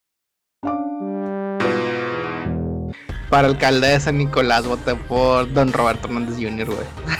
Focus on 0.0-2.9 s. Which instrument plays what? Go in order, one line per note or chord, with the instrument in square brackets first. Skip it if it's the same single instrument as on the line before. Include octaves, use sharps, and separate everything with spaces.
[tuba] C#4 [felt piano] D4 F5 D6
[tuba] G3
[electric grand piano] G#2 B2 [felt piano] F4 B4
[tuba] E2
[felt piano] E1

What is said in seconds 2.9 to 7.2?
Para alcalde de San Nicolás voté por Don Roberto Hernández Jr., güey.